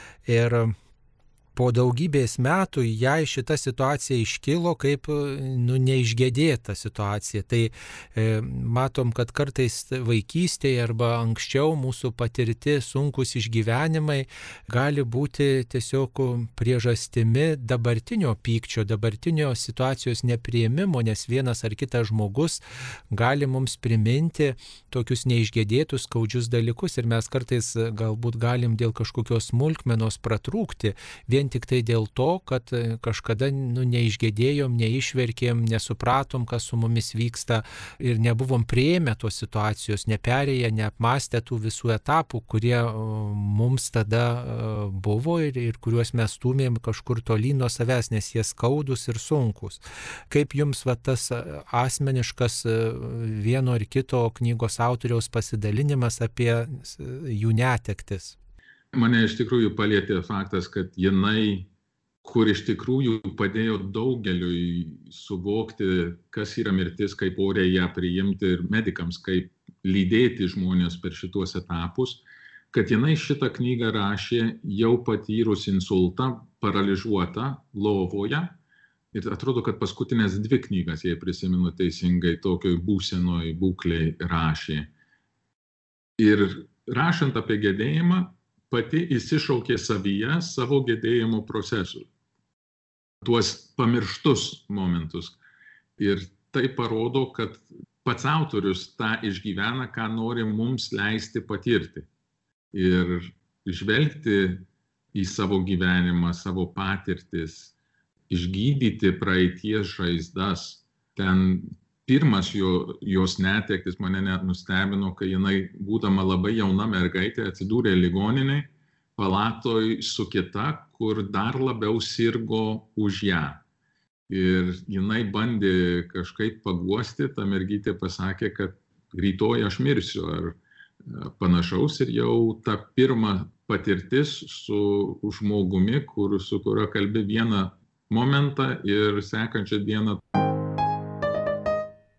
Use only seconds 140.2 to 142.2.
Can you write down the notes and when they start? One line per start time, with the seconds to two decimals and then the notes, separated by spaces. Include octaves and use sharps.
140.34 G#2 D#3 G#3 C4 G5
140.78 G#5
141.22 D5
141.34 D#5
141.46 D5
141.66 D#5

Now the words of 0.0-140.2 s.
ir po daugybės metų jai šita situacija iškilo kaip nu, neišgėdėta situacija. Tai e, matom, kad kartais vaikystėje arba anksčiau mūsų patirti sunkus išgyvenimai gali būti tiesiog priežastimi dabartinio pykčio, dabartinio situacijos neprieimimo, nes vienas ar kitas žmogus gali mums priminti tokius neišgėdėtus, skaudžius dalykus ir mes kartais galbūt galim dėl kažkokios smulkmenos pratrūkti vien vien tik tai dėl to, kad e, kažkada nu, neišgėdėjom, neišverkėm, nesupratom, kas su mumis vyksta ir nebuvom prieėmę tos situacijos, neperėję, neapmastę tų visų etapų, kurie e, mums tada e, buvo ir, ir kuriuos mes stumėm kažkur tolyn nuo savęs, nes jie skaudus ir sunkus. Kaip jums va, tas asmeniškas vieno ar kito knygos autoriaus pasidalinimas apie jų netektis? Mane iš tikrųjų palėtė faktas, kad jinai, kur iš tikrųjų padėjo daugeliui suvokti, kas yra mirtis, kaip oriai ją priimti ir medikams, kaip lydėti žmonės per šituos etapus, kad jinai šitą knygą rašė jau patyrus insultą, paralyžiuota lovoje. Ir atrodo, kad paskutinės dvi knygas, jei prisimenu teisingai, tokioj būsenoj būkliai rašė. Ir rašant apie gedėjimą, pati įsišaukė savyje savo gedėjimo procesų, tuos pamirštus momentus. Ir tai parodo, kad pats autorius tą išgyvena, ką nori mums leisti patirti. Ir žvelgti į savo gyvenimą, savo patirtis, išgydyti praeities žaizdas. Ten pirmas jo, jos netektis mane net nustebino, kai jinai, būdama labai jauna mergaitė, atsidūrė ligoniniai palatoj su kita, kur dar labiau sirgo už ją. Ir jinai bandė kažkaip paguosti, ta mergytė pasakė, kad rytoj aš mirsiu ar e, panašaus ir jau ta pirma patirtis su žmogumi, kur, su kurio kalbi vieną momentą ir sekančią dieną